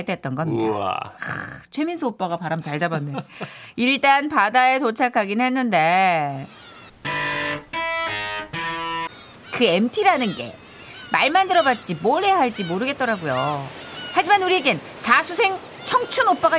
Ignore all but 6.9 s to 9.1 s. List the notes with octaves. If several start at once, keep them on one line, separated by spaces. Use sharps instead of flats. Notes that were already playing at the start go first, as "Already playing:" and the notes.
D3 B4
E4
D#4 G#4
E3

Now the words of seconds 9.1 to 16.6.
그 MT라는 게 말만 들어봤지 뭘 해야 할지 모르겠더라고요. 하지만 우리에겐 사수생 청춘 오빠가